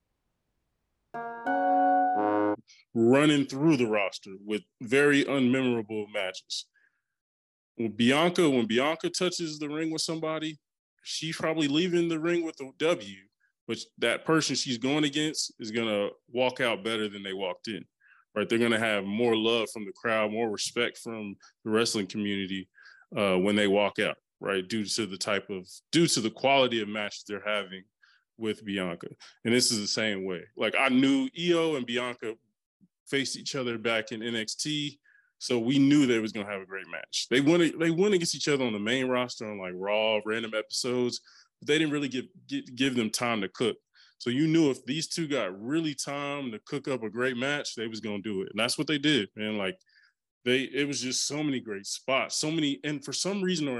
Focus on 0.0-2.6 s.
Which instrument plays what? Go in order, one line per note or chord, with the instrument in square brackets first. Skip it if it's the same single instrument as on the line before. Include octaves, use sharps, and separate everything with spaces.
[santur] A#3
[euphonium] C#4 [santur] F#5
[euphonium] G#2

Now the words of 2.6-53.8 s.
running through the roster with very unmemorable matches when Bianca, when Bianca touches the ring with somebody, she's probably leaving the ring with a W, but that person she's going against is gonna walk out better than they walked in. Right? They're gonna have more love from the crowd, more respect from the wrestling community uh, when they walk out, right? Due to the type of due to the quality of matches they're having with Bianca. And this is the same way. Like I knew Iyo and Bianca faced each other back in NXT so we knew they was gonna have a great match. They went they went against each other on the main roster on like Raw, random episodes, but they didn't really give give them time to cook. So you knew if these two got really time to cook up a great match, they was gonna do it, and that's what they did. Man, like they it was just so many great spots, so many, and for some reason or